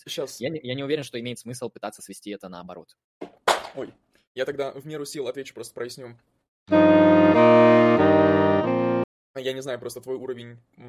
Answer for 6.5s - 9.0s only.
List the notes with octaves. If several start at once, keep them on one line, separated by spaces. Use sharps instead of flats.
G2 F3 D#4
A#2 A#3 D#4
G2 D#3 G3 D#4
A#2 F3 C4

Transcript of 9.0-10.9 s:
Я не знаю просто твой уровень